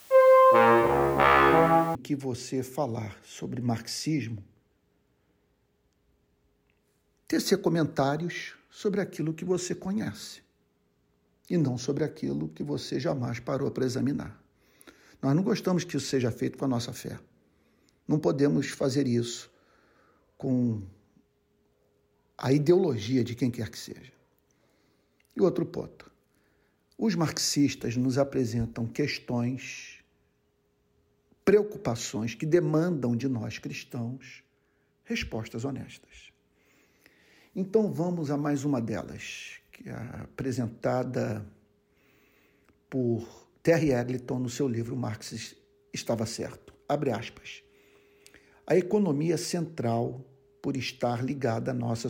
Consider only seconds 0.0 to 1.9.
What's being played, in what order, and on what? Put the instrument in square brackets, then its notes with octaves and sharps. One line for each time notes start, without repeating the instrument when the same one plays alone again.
[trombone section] C5
A#2
C#2
C#2
E3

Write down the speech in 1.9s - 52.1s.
que você falar sobre marxismo, tecer comentários sobre aquilo que você conhece e não sobre aquilo que você jamais parou para examinar. Nós não gostamos que isso seja feito com a nossa fé. Não podemos fazer isso com a ideologia de quem quer que seja. E outro ponto. Os marxistas nos apresentam questões, preocupações que demandam de nós cristãos respostas honestas. Então vamos a mais uma delas, que é apresentada por Terry Eglinton no seu livro Marx estava certo. Abre aspas. A economia central por estar ligada à nossa